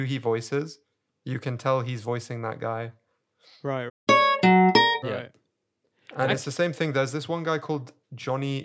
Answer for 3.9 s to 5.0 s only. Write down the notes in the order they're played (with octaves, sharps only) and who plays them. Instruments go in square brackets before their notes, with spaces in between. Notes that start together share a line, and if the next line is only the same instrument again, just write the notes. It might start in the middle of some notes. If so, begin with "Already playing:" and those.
[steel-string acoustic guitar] C#5
F#3
A#4